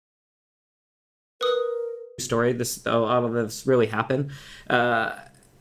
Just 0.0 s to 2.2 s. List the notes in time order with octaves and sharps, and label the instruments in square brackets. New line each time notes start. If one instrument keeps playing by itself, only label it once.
[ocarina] A#4 [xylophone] B4 D#6